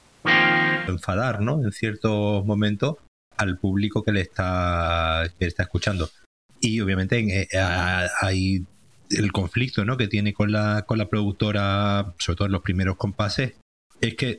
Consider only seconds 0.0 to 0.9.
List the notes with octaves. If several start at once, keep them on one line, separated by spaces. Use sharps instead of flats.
D#3 F3 A#3 C4 F4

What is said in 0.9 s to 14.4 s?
enfadar, ¿no? En ciertos momentos al público que le está, que está escuchando. Y obviamente eh, hay el conflicto ¿no? que tiene con la, con la productora, sobre todo en los primeros compases, es que